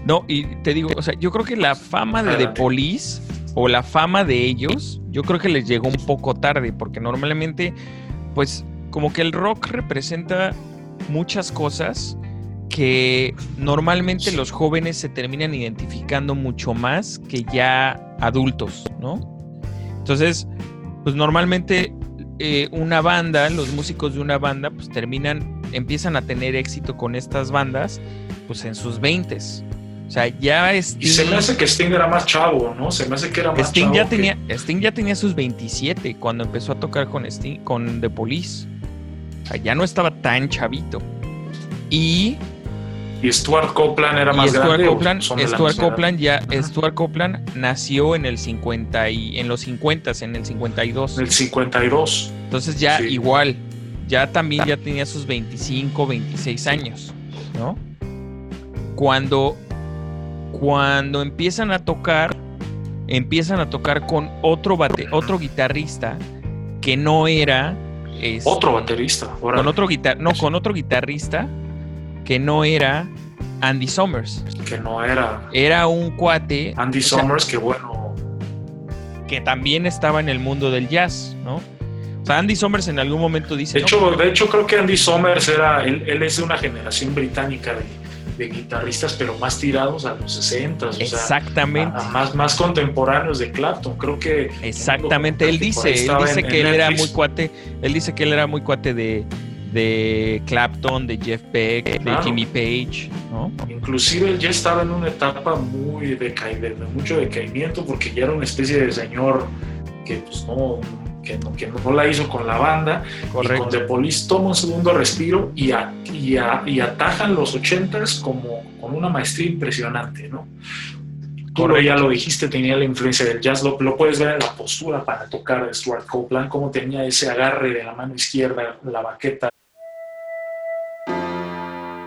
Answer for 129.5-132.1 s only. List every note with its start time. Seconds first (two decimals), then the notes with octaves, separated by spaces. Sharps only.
129.75 E5
131.07 F2 F3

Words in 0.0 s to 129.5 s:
No, y te digo, o sea, yo creo que la fama de The Police o la fama de ellos, yo creo que les llegó un poco tarde, porque normalmente, pues, como que el rock representa muchas cosas que normalmente los jóvenes se terminan identificando mucho más que ya adultos, ¿no? Entonces, pues normalmente eh, una banda, los músicos de una banda, pues terminan, empiezan a tener éxito con estas bandas, pues en sus 20 o sea, ya Sting, Y se me hace que Sting era más chavo, ¿no? Se me hace que era más Sting chavo. Ya tenía, Sting ya tenía sus 27 cuando empezó a tocar con, Sting, con The Police. O sea, ya no estaba tan chavito. Y y Stuart Copeland era más Stuart grande. Copeland, Stuart Copeland ya, Stuart Copeland nació en el 50 y en los 50, en el 52. En el 52. Entonces ya igual, ya también ya tenía sus 25, 26 años, ¿no? Cuando cuando empiezan a tocar, empiezan a tocar con otro bate, otro guitarrista que no era otro baterista, con otro guitar, no, con otro guitarrista que no era Andy Summers. Que no era. Era un cuate. Andy Summers, que bueno. Que también estaba en el mundo del jazz, ¿no? O sea, Andy Summers en algún momento dice. De hecho, de hecho creo que Andy Summers era. Él, es de una generación británica de, guitarristas, pero más tirados a los 60 Exactamente. más, más contemporáneos de Clapton. Creo que. Exactamente. Él dice, él dice que él era muy cuate. Él dice que él era muy cuate de de Clapton, de Jeff Beck, de Jimmy Page, ¿no? Inclusive él ya estaba en una etapa muy de, de mucho decaimiento porque ya era una especie de señor que pues no, que no, que no la hizo con la banda. Correcto. Y con The Police toma un segundo respiro y, y, atajan los ochentas como con una maestría impresionante, ¿no? Tú ya lo dijiste, tenía la influencia del jazz, lo, puedes ver en la postura para tocar de Stuart Copeland, cómo tenía ese agarre de la mano izquierda, la baqueta